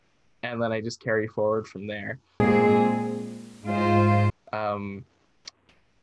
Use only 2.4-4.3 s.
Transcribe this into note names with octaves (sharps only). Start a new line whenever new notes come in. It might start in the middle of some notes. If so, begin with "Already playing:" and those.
Already playing: A#2 G#3 C4 G#4
G#2 G#3 F4 C5